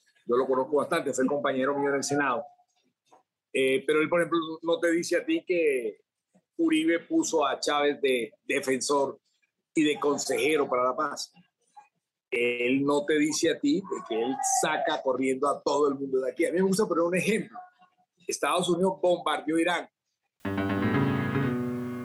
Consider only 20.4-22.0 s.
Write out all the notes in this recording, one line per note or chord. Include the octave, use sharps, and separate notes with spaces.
G2
G2
G2
B2
A2
C#3
C#3
B2